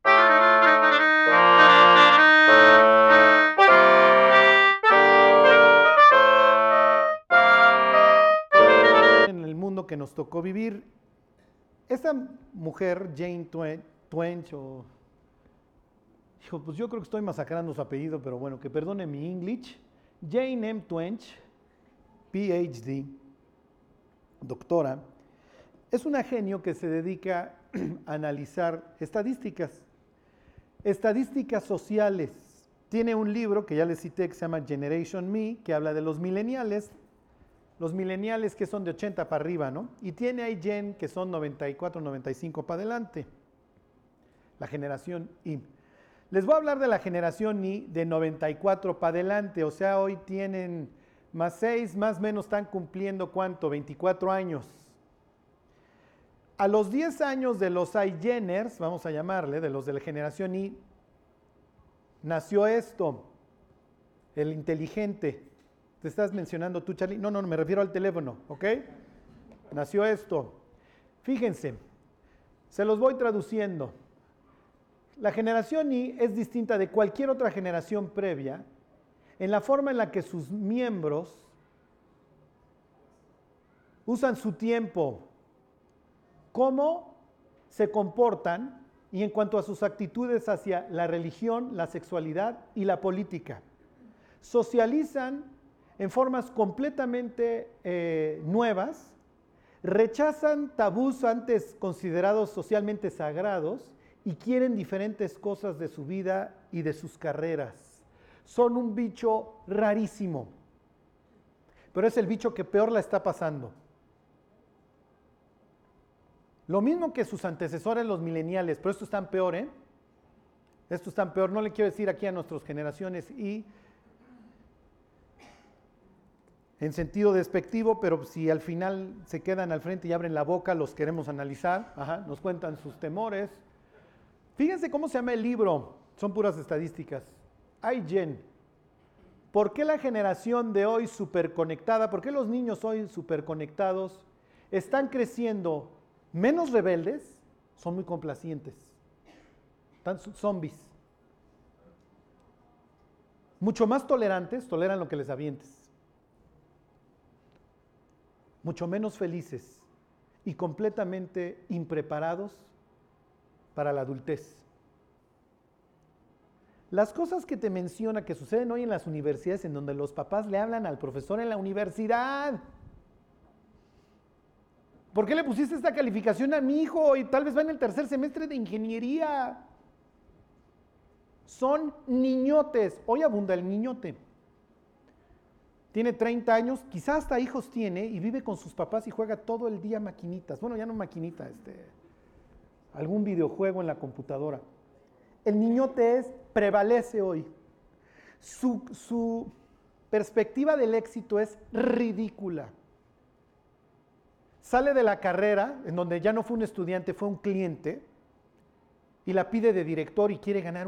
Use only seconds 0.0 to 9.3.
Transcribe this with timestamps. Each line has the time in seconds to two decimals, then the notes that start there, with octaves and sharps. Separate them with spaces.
0.05 A2 A3 G4
0.17 F4
0.28 D#4
0.40 F4
0.60 F4
0.65 D#4
0.81 D#4
0.90 D4
0.96 D#4
1.27 A#2 F3 A#3
1.57 D#4
1.69 D4
1.95 D4
2.11 D4
2.18 D#4
2.47 A2 A3
3.08 D#4
3.58 G4
3.68 C3 G3 A#3 F4
4.30 G4
4.84 A4
4.90 D3 G3 A#3 G4
5.45 C5
5.50 A#4
5.84 D#5
5.97 D5
6.11 A2 A3 C5
6.71 D#5
7.32 C3 G3 A#3 F5
7.93 D#5
8.53 A2 G3 A#3 D5
8.68 C5
8.84 A#4
8.93 A4
9.02 A#4